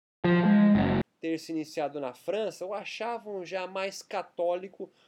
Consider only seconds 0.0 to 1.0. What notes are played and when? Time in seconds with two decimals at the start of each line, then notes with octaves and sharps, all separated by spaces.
0.24 F3
0.45 G#3
0.75 F#1